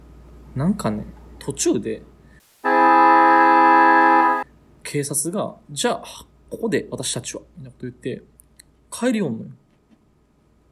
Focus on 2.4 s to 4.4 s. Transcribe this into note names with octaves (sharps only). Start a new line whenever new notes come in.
C4 E4 G#4 A5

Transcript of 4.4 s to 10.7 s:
警察が、じゃあ、ここで私たちは、みたいなこと言って、帰りよんのよ。